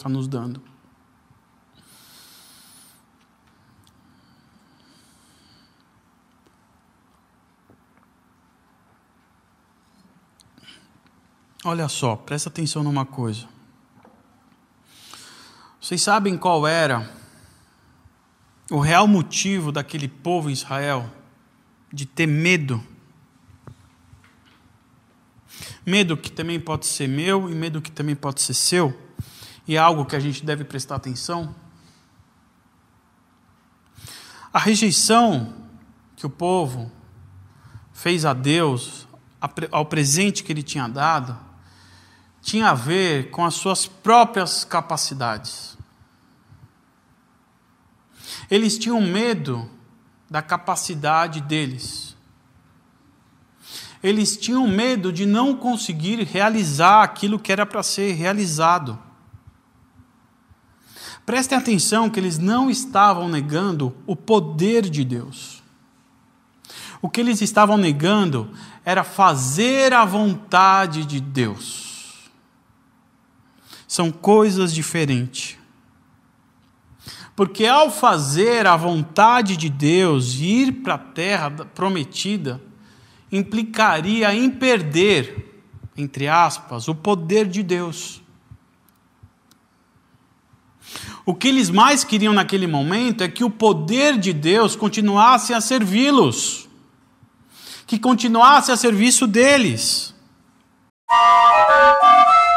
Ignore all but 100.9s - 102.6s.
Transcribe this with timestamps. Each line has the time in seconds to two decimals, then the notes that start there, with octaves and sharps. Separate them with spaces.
101.10 F5 A#5 B5 D6
101.52 D#5 G#5 E6
101.68 C#5 A5 D6 F#6
102.00 F5 F#5 D6
102.27 F5 E6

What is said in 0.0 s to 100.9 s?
está nos dando. Olha só, presta atenção numa coisa. Vocês sabem qual era o real motivo daquele povo em Israel de ter medo? Medo que também pode ser meu e medo que também pode ser seu, e é algo que a gente deve prestar atenção. A rejeição que o povo fez a Deus, ao presente que ele tinha dado, tinha a ver com as suas próprias capacidades. Eles tinham medo da capacidade deles. Eles tinham medo de não conseguir realizar aquilo que era para ser realizado. Prestem atenção que eles não estavam negando o poder de Deus. O que eles estavam negando era fazer a vontade de Deus. São coisas diferentes. Porque ao fazer a vontade de Deus, ir para a terra prometida, implicaria em perder, entre aspas, o poder de Deus. O que eles mais queriam naquele momento é que o poder de Deus continuasse a servi-los, que continuasse a serviço deles.